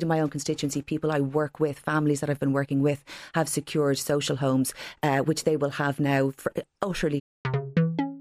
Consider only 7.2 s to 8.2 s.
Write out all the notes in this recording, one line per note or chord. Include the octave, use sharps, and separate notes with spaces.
C3
C#3
E3
C#4